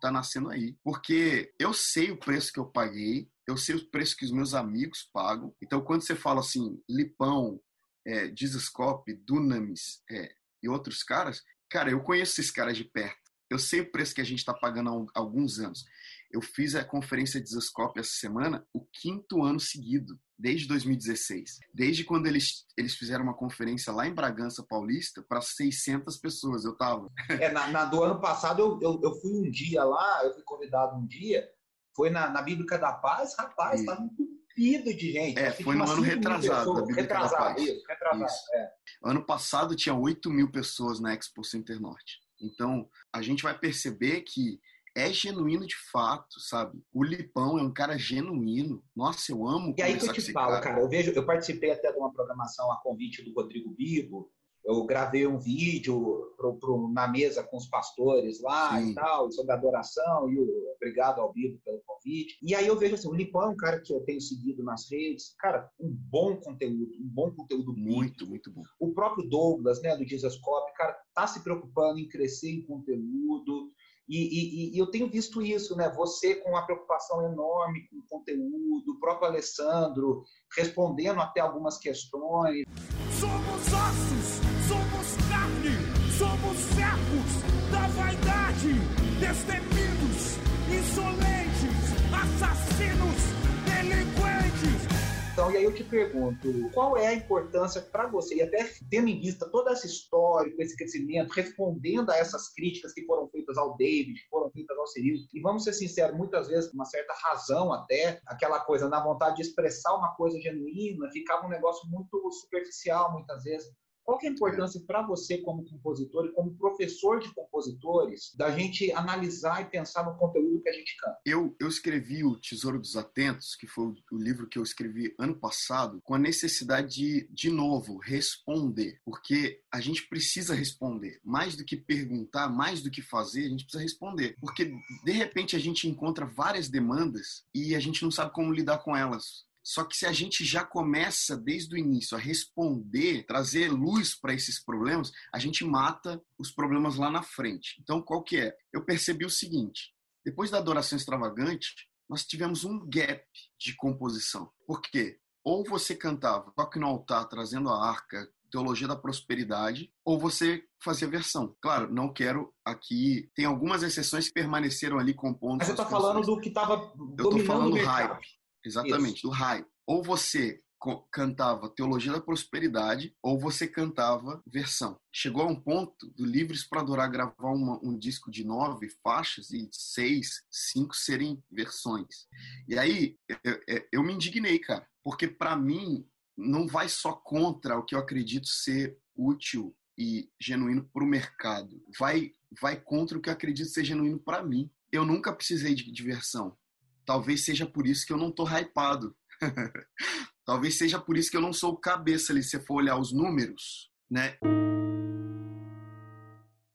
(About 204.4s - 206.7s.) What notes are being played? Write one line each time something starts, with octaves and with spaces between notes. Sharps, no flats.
A2 D#4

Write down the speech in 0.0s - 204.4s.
está nascendo aí. Porque eu sei o preço que eu paguei, eu sei o preço que os meus amigos pagam. Então, quando você fala assim, Lipão, é, Dizascope, Dunamis é, e outros caras, cara, eu conheço esses caras de perto. Eu sei o preço que a gente está pagando há alguns anos. Eu fiz a conferência de Zascope essa semana, o quinto ano seguido, desde 2016. Desde quando eles, eles fizeram uma conferência lá em Bragança Paulista para 600 pessoas, eu tava. É, na, na, do ano passado eu, eu, eu, fui um dia lá, eu fui convidado um dia, foi na, na Bíblica da Paz, rapaz, estava entupido de gente. É, foi no ano retrasado. retrasado, isso, retrasado. Isso. É. Ano passado tinha 8 mil pessoas na Expo Center Norte. Então, a gente vai perceber que é genuíno de fato, sabe? O Lipão é um cara genuíno. Nossa, eu amo E aí que eu te falo, cara. cara. eu vejo, eu participei até de uma programação a convite do Rodrigo Bibo. Eu gravei um vídeo pro, pro, na mesa com os pastores lá Sim. e tal, sobre adoração, e o, obrigado ao Bibo pelo convite. E aí eu vejo assim, o Lipão é um cara que eu tenho seguido nas redes, cara, um bom conteúdo, um bom conteúdo muito, muito bom. O próprio Douglas, né, do Dizascope, cara, tá se preocupando em crescer em conteúdo, e, e, e, eu tenho visto isso, né? Você com uma preocupação enorme com o conteúdo, o próprio Alessandro respondendo até algumas questões. Somos ossos, somos carne, somos servos aí eu te pergunto, qual é a importância para você, e até tendo em vista toda essa história, esse crescimento, respondendo a essas críticas que foram feitas ao David, que foram feitas ao Cirilo, e vamos ser sinceros, muitas vezes, com uma certa razão até, aquela coisa, na vontade de expressar uma coisa genuína, ficava um negócio muito superficial, muitas vezes. Qual é a importância para você como compositor e como professor de compositores da gente analisar e pensar no conteúdo que a gente canta? Eu, eu escrevi o Tesouro dos Atentos, que foi o livro que eu escrevi ano passado, com a necessidade de, de novo, responder, porque a gente precisa responder. Mais do que perguntar, mais do que fazer, a gente precisa responder. Porque, de repente, a gente encontra várias demandas e a gente não sabe como lidar com elas. Só que se a gente já começa desde o início a responder, trazer luz para esses problemas, a gente mata os problemas lá na frente. Então, qual que é? Eu percebi o seguinte: depois da adoração extravagante, nós tivemos um gap de composição. Por quê? Ou você cantava Toque no Altar trazendo a arca, Teologia da Prosperidade, ou você fazia versão. Claro, não quero aqui. Tem algumas exceções que permaneceram ali compondo. Mas você está falando do que estava dominando Eu estou falando do hype. Exatamente, Isso. do hype. Ou você cantava Teologia da Prosperidade ou você cantava versão. Chegou a um ponto do Livres para Adorar gravar uma, um disco de nove faixas e seis, cinco serem versões. E aí eu, eu me indignei, cara, porque para mim não vai só contra o que eu acredito ser útil e genuíno para o mercado, vai vai contra o que eu acredito ser genuíno para mim. Eu nunca precisei de diversão. Talvez seja por isso que eu não tô hypado. Talvez seja por isso que eu não sou cabeça ali. Se você for olhar os números, né?